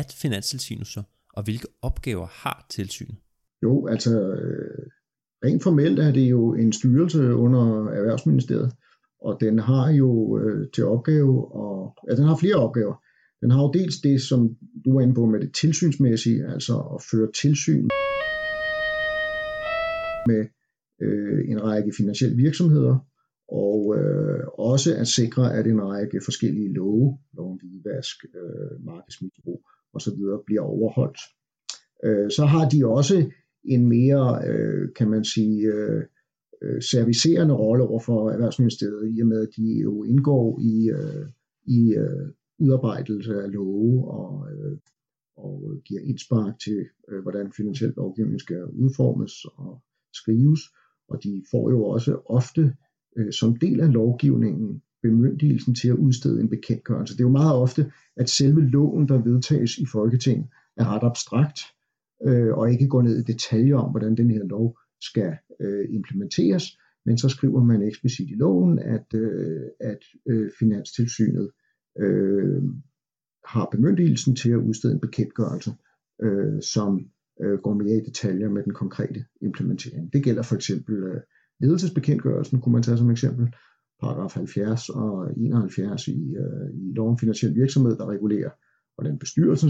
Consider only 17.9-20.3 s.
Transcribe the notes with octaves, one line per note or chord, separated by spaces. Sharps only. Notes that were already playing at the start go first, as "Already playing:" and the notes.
Already playing: C#5
D#5
E5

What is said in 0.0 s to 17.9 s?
et Finanstilsynet så, og hvilke opgaver har tilsynet? Jo, altså øh, rent formelt er det jo en styrelse under Erhvervsministeriet, og den har jo øh, til opgave, og, ja, den har flere opgaver. Den har jo dels det, som du er inde på med det tilsynsmæssige, altså at føre tilsyn